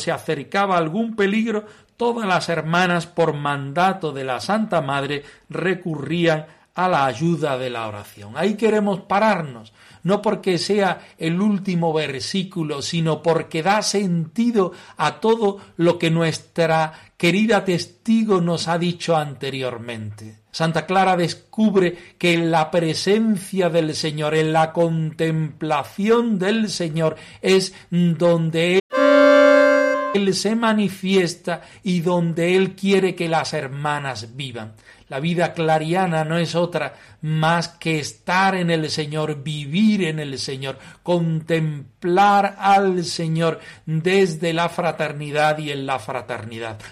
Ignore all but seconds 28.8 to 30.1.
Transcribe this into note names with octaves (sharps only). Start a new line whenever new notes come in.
C#4 C5 D5